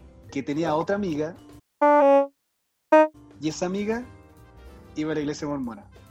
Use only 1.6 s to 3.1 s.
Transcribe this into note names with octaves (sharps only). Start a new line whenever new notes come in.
D4
C#4
D#4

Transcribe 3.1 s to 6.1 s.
y esa amiga iba a la iglesia mormona,